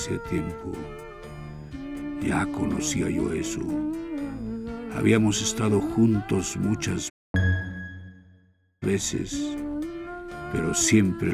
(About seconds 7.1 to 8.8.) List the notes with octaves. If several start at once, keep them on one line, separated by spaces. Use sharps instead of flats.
F#2 G#6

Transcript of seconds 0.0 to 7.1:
hacía tiempo. Ya conocía yo eso. Habíamos estado juntos muchas